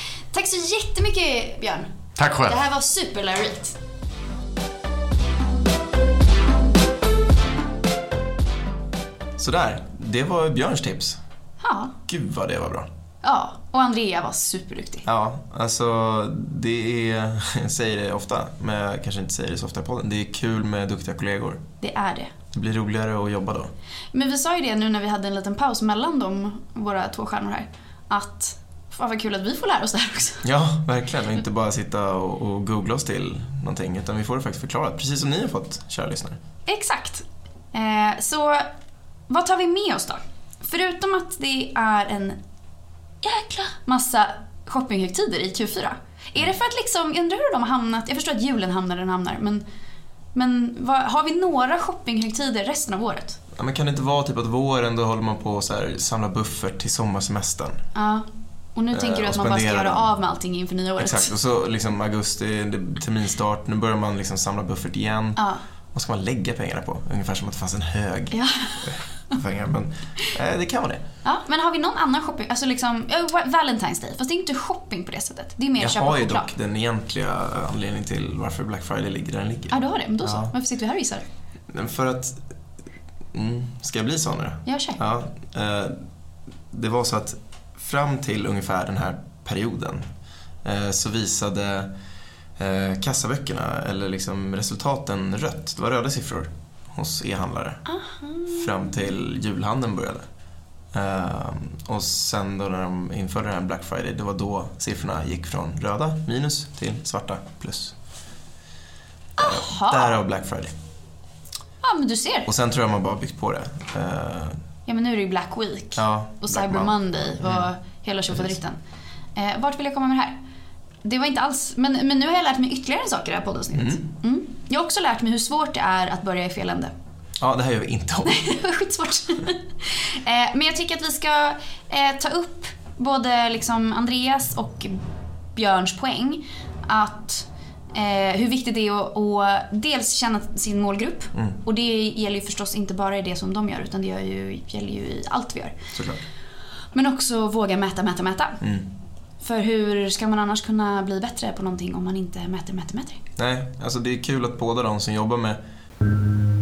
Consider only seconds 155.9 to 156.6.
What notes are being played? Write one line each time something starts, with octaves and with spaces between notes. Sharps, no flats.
G#2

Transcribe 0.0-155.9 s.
Tack så jättemycket Björn. Tack själv! Det här var superlärorikt. Sådär, det var Björns tips. Ja. Gud vad det var bra. Ja, och Andrea var superduktig. Ja, alltså det är, jag säger det ofta, men jag kanske inte säger det så ofta i podden. Det är kul med duktiga kollegor. Det är det. det blir roligare att jobba då. Men vi sa ju det nu när vi hade en liten paus mellan de, våra två stjärnor här. Att fan vad kul att vi får lära oss det här också. Ja, verkligen. Och inte bara sitta och, och googla oss till någonting, utan vi får det faktiskt förklarat. Precis som ni har fått, kära lyssnare. Exakt. Eh, så vad tar vi med oss då? Förutom att det är en jäkla massa shoppinghögtider i Q4. Är det för att liksom, jag undrar hur de har hamnat, jag förstår att julen hamnar där den hamnar, men, men vad, har vi några shoppinghögtider resten av året? Ja, men kan det inte vara typ att våren, då håller man på att samla buffert till sommarsemestern? Ja. Och nu Eh, tänker du att man bara ska göra den. av med allting inför nya året? Exakt, och så liksom augusti, terminstart, nu börjar man liksom samla buffert igen. Ja. Vad ska man lägga pengarna på? Ungefär som att det fanns en hög Ja. pengar. Men eh, det kan vara det. ja. Men har vi någon annan shopping? Alltså liksom, ja, Valentine's Day. Fast det är inte shopping på det sättet. Det är mer Jag köpa har ju choklad. dock den egentliga anledningen till varför Black Friday ligger där den ligger. Ja, du har det. Men då så. Ja. Varför sitter vi här och gissar? För att... Mm, ska jag bli sån nu? Ja, kör. Ja, eh, det var så att fram till ungefär den här perioden eh, så visade eh, kassaböckerna, eller liksom resultaten, rött. Det var röda siffror hos e-handlare. Fram till julhandeln började. Eh, och sen då när de införde den här Black Friday, det var då siffrorna gick från röda minus till svarta plus. Aha. Därav Black Friday. Ja, men du ser. Och sen tror jag man bara byggt på det. Eh, Ja, men nu är det ju Black Week. ja, och Black Cyber Mon- Monday och Mm. hela tjofaderittan. Eh, vart vill jag komma med det här? Det var inte alls... Men, men nu har jag lärt mig ytterligare saker i det här poddavsnittet. Mm. Jag har också lärt mig hur svårt det är att börja i fel ände. Ja, det här gör vi inte om. Skitsvårt. eh, men jag tycker att vi ska eh, ta upp både liksom Andreas och Björns poäng. Att eh, hur viktigt det är att, att dels känna sin målgrupp. Mm. Och det gäller ju förstås inte bara i det som de gör utan det gör ju, gäller ju i allt vi gör. Såklart. Men också våga mäta, mäta, mäta. Mm. För hur ska man annars kunna bli bättre på någonting om man inte mäter, mäter, mäter? Nej, alltså det är kul att båda de som jobbar med